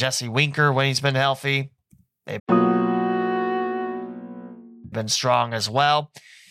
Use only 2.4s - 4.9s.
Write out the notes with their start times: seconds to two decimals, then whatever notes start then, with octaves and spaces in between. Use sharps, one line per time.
2.49 B1 F#3 A#3 F4 F#4 D#6